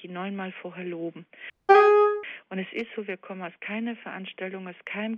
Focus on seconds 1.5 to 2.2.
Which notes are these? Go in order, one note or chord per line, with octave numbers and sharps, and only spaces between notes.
G4
G#4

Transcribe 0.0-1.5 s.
ihn neunmal vorher loben.